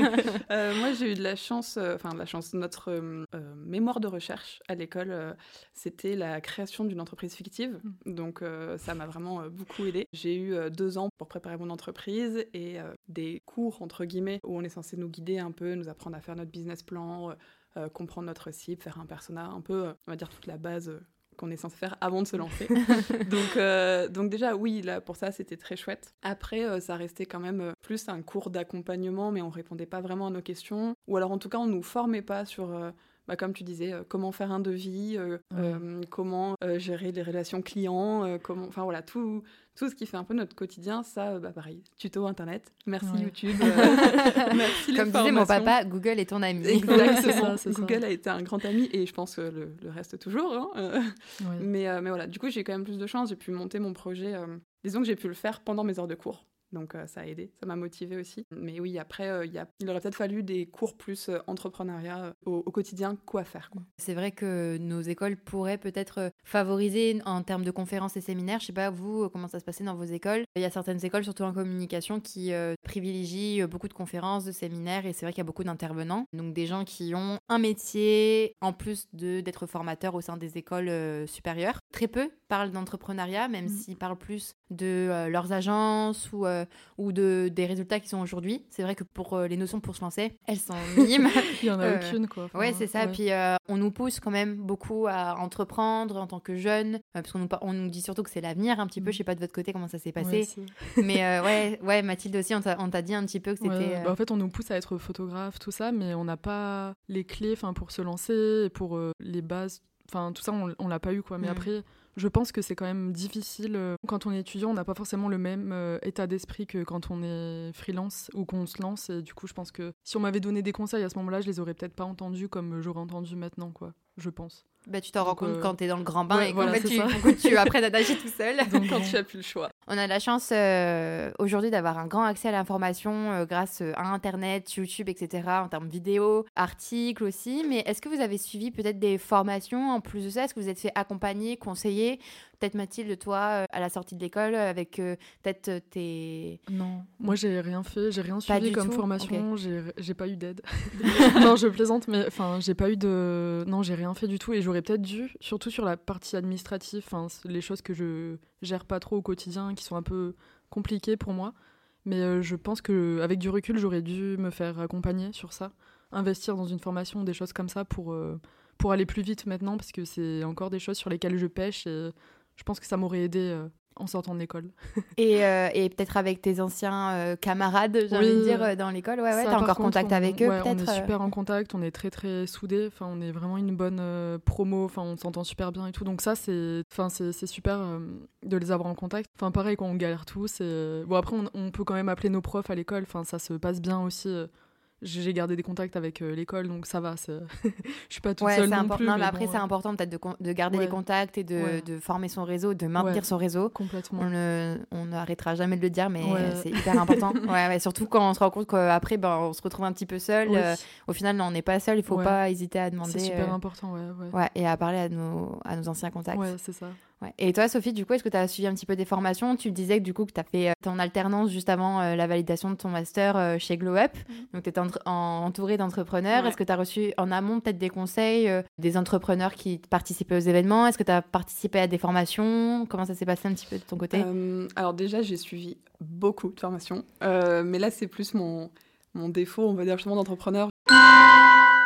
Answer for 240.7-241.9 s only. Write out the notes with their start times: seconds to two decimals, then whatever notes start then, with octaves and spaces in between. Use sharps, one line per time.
240.89 C4 B5 C6 F#6 G6 F#7